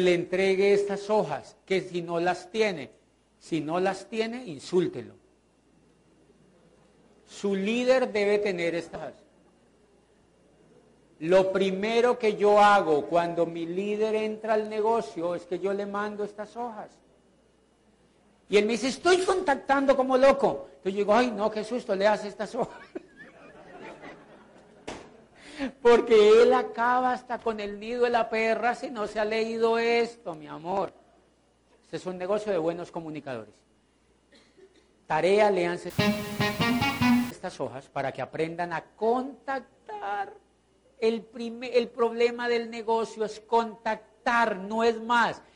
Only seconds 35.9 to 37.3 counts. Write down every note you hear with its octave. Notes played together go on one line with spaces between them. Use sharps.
G#3
G#3
A#3
C#4
B3